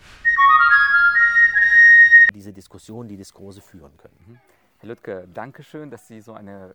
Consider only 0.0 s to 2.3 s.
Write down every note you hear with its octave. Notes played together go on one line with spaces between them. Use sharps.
A#6
C#6
D#6
F6
G#6
F6
A#6
G#6
A#6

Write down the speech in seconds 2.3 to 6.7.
diese Diskussion Diskussionen, die Diskurse führen können. Mhm. Herr Lüttke, danke schön, dass Sie so eine